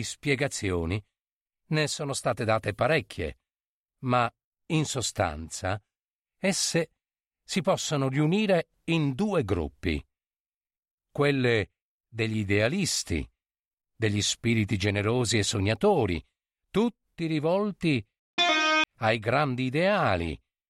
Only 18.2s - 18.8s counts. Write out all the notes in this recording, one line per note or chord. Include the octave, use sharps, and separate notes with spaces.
F4
D#4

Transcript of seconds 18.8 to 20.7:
ai grandi ideali,